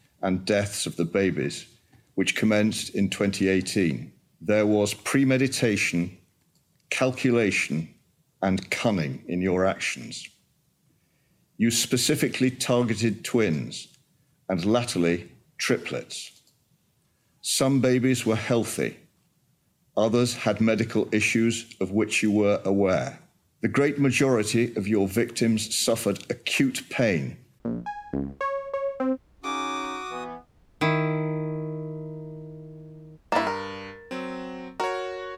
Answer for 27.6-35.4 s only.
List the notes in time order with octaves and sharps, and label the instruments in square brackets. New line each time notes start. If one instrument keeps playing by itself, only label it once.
[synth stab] A#1
G#5
C#2
C#5
C#5
C4
[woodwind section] C#3 C#4 D#4 [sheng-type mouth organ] F#4 D#6 [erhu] D6
[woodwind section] E3 B3
[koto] D#3 E4
[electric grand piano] G2 A6 E7 [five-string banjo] A#3 E4
[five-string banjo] A#4
[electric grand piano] F#3 C4
[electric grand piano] F#4 C#5 [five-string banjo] A#4